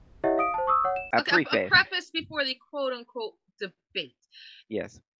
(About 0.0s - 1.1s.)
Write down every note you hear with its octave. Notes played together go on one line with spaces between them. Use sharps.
E4 G4 C#5 D#5 E5 F#5
F5 D#6 D7
C5 A5
C#6 D#6 E6
C#5 F#5
E7